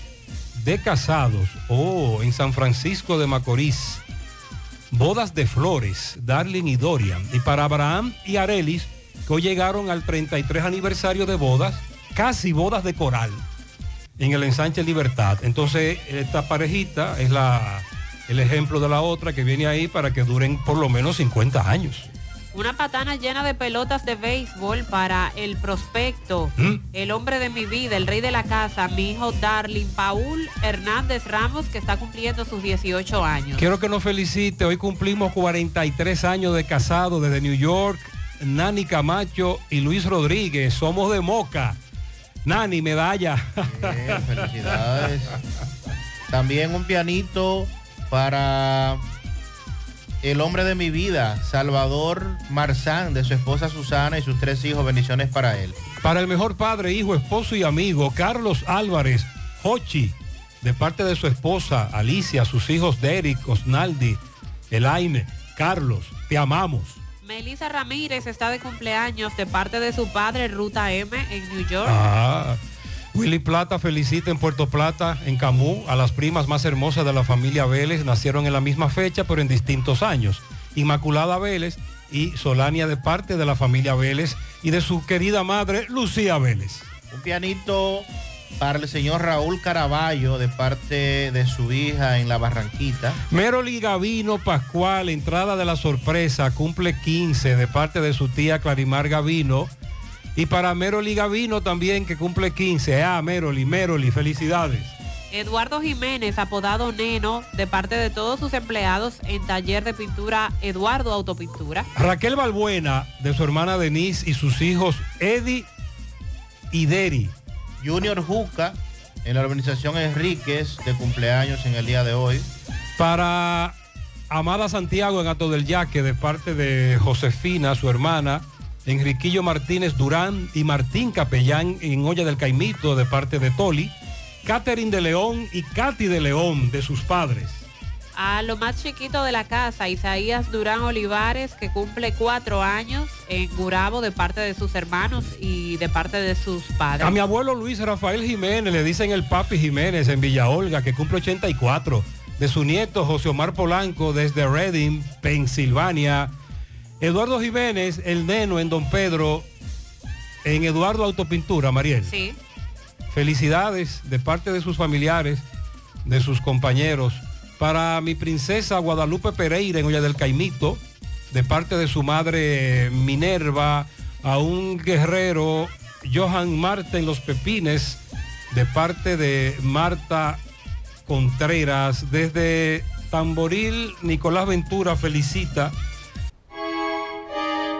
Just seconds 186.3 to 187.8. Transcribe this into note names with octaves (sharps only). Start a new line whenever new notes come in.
E4 G#4 C#6
D#4 G#4 D5 D#5